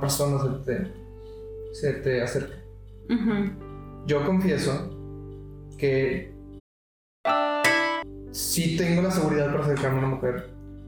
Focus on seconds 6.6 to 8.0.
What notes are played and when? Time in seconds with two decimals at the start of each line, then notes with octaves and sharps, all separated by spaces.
7.25 D4 E5 G5 E6
7.64 E4 B6 C#7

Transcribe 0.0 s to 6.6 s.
persona se te, se te acerque. Ujú. Yo confieso que